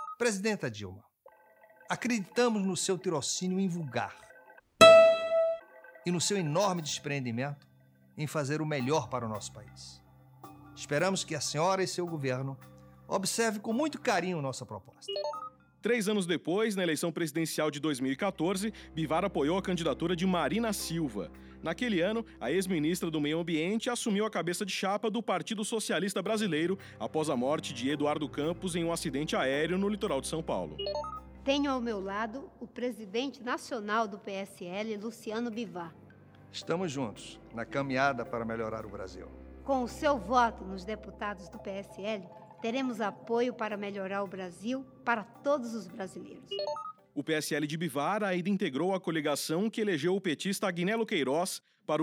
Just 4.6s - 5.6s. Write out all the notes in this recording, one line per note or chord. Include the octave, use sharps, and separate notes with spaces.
E5